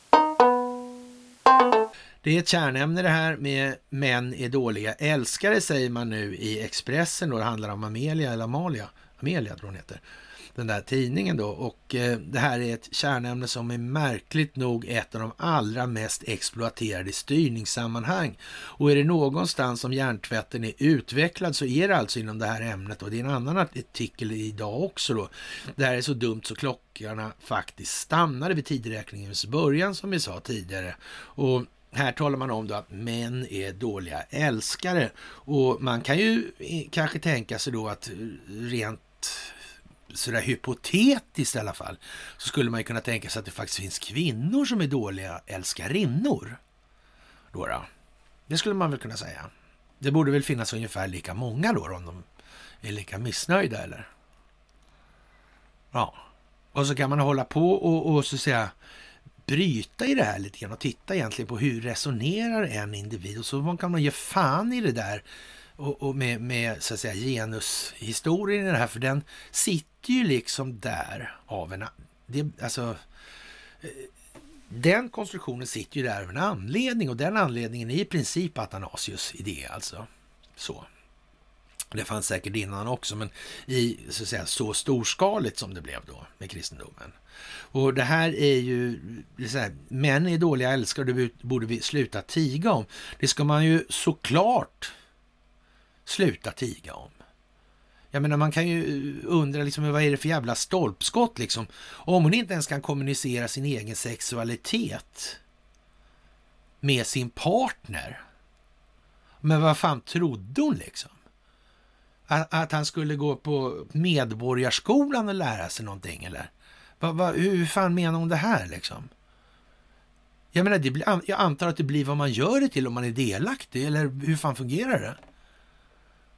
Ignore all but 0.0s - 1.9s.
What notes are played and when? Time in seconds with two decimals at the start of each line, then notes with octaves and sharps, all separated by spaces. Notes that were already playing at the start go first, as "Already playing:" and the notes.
0.13 D#4
0.40 B3
1.46 C4
1.60 B3
1.72 A3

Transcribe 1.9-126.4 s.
det är ett kärnämne det här med män är dåliga älskare säger man nu i Expressen. Då det handlar om Amelia eller Amalia. Amelia tror hon heter. Den där tidningen då. Och eh, det här är ett kärnämne som är märkligt nog ett av de allra mest exploaterade i styrningssammanhang. Och är det någonstans som hjärntvätten är utvecklad så är det alltså inom det här ämnet. Och det är en annan artikel idag också då. Det här är så dumt så klockorna faktiskt stannade vid tidräkningens början som vi sa tidigare. Och här talar man om då att män är dåliga älskare och man kan ju kanske tänka sig då att rent sådär hypotetiskt i alla fall så skulle man ju kunna tänka sig att det faktiskt finns kvinnor som är dåliga älskarinnor. Då, då. Det skulle man väl kunna säga. Det borde väl finnas ungefär lika många då om de är lika missnöjda eller? Ja, och så kan man hålla på och, och så säga bryta i det här lite grann och titta egentligen på hur resonerar en individ och så kan man ge fan i det där och, och med, med, så att säga genushistorien i det här, för den sitter ju liksom där av en... Det, alltså, eh, den konstruktionen sitter ju där av en anledning och den anledningen är i princip Athanasius idé alltså. Så. Det fanns säkert innan också, men i så, att säga, så storskaligt som det blev då med kristendomen. Och det här är ju, så här, män är dåliga älskare, det borde vi sluta tiga om. Det ska man ju såklart sluta tiga om. Jag menar, man kan ju eh, undra liksom, vad är det för jävla stolpskott liksom? Om hon inte ens kan kommunicera sin egen sexualitet med sin partner. Men vad fan trodde hon liksom? Att, att han skulle gå på Medborgarskolan och lära sig någonting eller? Va, va, hur fan menar hon det här liksom? Jag menar, det blir, jag antar att det blir vad man gör det till om man är delaktig, eller hur fan fungerar det?